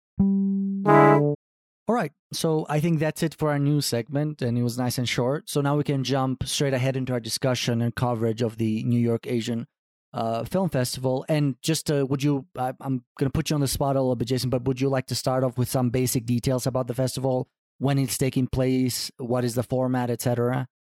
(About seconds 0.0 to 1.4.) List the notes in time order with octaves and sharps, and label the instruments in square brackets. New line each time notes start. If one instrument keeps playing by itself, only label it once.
[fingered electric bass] G3
[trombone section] D3 [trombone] G#3 [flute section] E4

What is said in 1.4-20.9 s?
All right. So I think that's it for our news segment, and it was nice and short. So now we can jump straight ahead into our discussion and coverage of the New York Asian uh, Film Festival. And just uh, would you, I, I'm going to put you on the spot a little bit, Jason, but would you like to start off with some basic details about the festival, when it's taking place, what is the format, etc.?